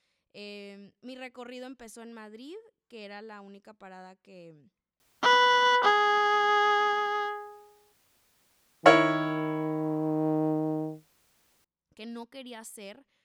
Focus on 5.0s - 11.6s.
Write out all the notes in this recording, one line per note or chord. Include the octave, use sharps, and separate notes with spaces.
B4
G#4
D#3 E4 A#4 C#5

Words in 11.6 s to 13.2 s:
que no quería hacer,